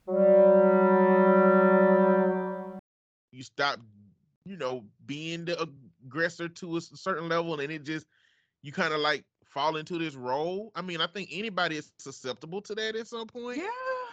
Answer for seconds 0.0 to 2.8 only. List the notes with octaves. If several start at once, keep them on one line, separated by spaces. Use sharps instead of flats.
F#3 G3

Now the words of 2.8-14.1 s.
you stop you know being the aggressor to a certain level and it just you kind of like fall into this role i mean i think anybody is susceptible to that at some point yeah